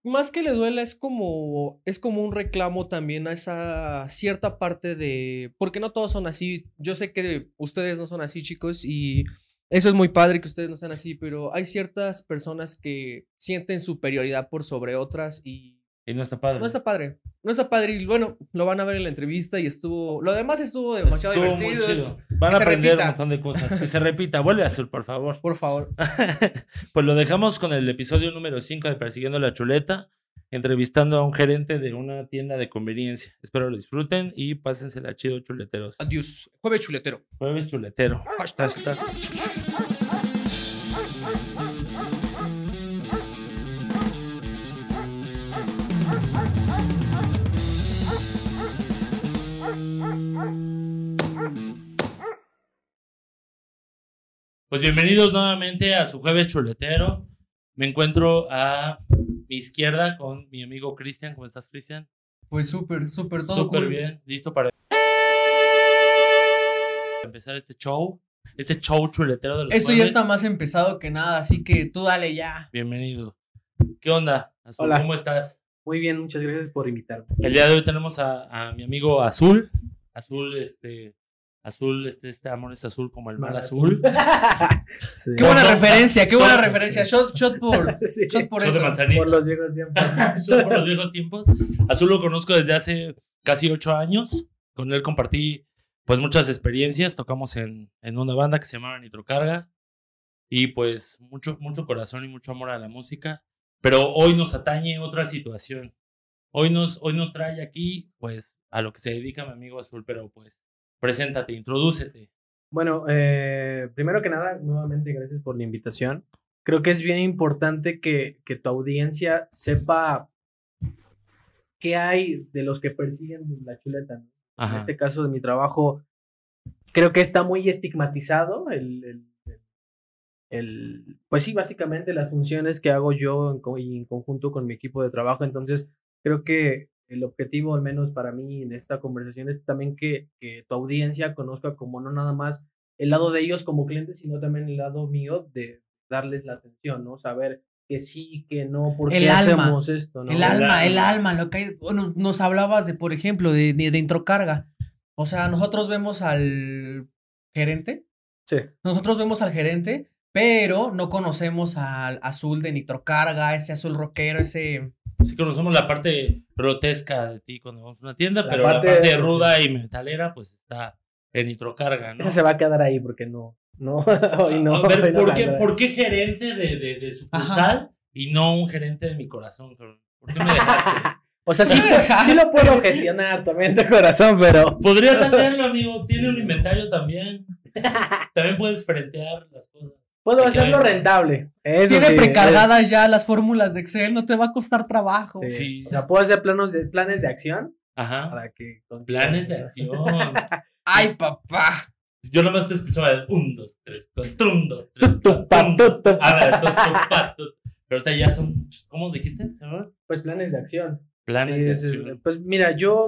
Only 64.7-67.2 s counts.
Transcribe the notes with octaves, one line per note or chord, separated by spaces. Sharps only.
A4 D5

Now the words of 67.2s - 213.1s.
empezar este show. Este show chuletero de los Esto ya está más empezado que nada, así que tú dale ya. Bienvenido. ¿Qué onda? Azul? Hola. ¿Cómo estás? Muy bien, muchas gracias por invitarme. El día de hoy tenemos a, a mi amigo Azul. Azul, este. Azul, este, este amor es azul como el mar Mar azul. Sí. Qué buena No, no, referencia, qué shot. buena referencia. Shot, shot por, Sí, shot por Shot de eso. manzanita. por los viejos tiempos. Shot por los viejos tiempos. Azul lo conozco desde hace casi ocho años. Con él compartí pues muchas experiencias. Tocamos en, en una banda que se llamaba Nitrocarga. Y pues mucho, mucho corazón y mucho amor a la música. Pero hoy nos atañe otra situación. Hoy nos, hoy nos trae aquí, pues, a lo que se dedica mi amigo Azul, pero pues, preséntate, introdúcete. Bueno, eh, primero que nada, nuevamente gracias por la invitación. Creo que es bien importante que, que tu audiencia sepa qué hay de los que persiguen la chuleta. En este caso de mi trabajo, creo que está muy estigmatizado el, el- el- el- pues sí, básicamente las funciones que hago yo en, co- y en conjunto con mi equipo de trabajo. Entonces, creo que el objetivo, al menos para mí en esta conversación, es también que, que tu audiencia conozca como no nada más el lado de ellos como clientes, sino también el lado mío de darles la atención, ¿no? Saber que sí, que no, por qué El alma. hacemos esto, ¿no? El alma, el alma, lo que hay. Bueno, nos hablabas de, por ejemplo, de, de, de introcarga. O sea, nosotros vemos al gerente, Sí. nosotros vemos al gerente, pero no conocemos al azul de nitrocarga, ese azul rockero, ese. Sí conocemos la parte grotesca de ti cuando vamos a una tienda, La pero parte- la parte ruda y metalera, pues está en nitrocarga, ¿no? Esa se va a quedar ahí porque no, no, hoy no. a ver, hoy no ¿por, qué, por qué gerente de, de, de sucursal y no un gerente de mi corazón? ¿Por qué me dejaste? O sea, sí, sí lo puedo gestionar también de corazón, pero Podrías hacerlo, amigo. Tiene un inventario también. También puedes frentear las cosas. Puedo Te hacerlo rentable. Eso Tiene sí, precargadas ya las fórmulas de Excel, no te va a costar trabajo. Sí. Sí. O sea, puedo hacer planos de, planes de acción Ajá. para que. Planes de acción. Ay, papá. Yo nomás te escuchaba el 1, 2, 3, 4, 1, 2, 3, Tu, tu, 4, pa, tu, tu. Ah, tu, tu, pa, tu. Pero ahorita ya son, ¿cómo dijiste? Pues planes de acción. Planes Sí, de es- es- acción. pues mira, yo